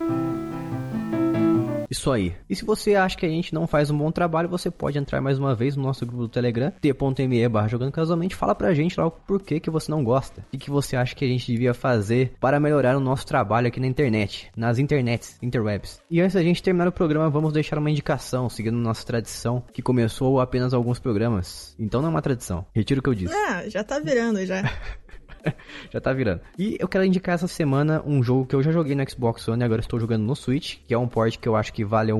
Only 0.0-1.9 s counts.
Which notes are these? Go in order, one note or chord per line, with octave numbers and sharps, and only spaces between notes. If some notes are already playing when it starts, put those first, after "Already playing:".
Already playing: E4
C3 E3
D2
C3 E3
C3
E3 A3
C3 E4
E3 A3 E4
B2
D4